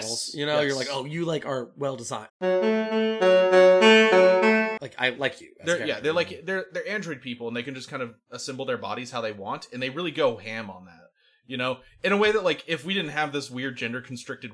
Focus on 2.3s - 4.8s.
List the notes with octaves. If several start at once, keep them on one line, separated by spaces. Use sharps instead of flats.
F#3
A3
A3
F#3
F#3
A3
F#3
A3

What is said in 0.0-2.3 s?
models. You know, yes. you're like, oh, you like are well designed.